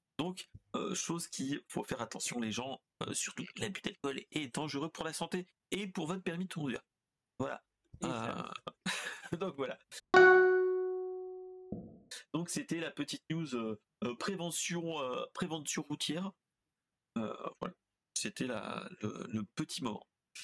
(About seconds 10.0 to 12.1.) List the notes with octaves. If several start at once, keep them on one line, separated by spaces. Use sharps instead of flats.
F#4 F#5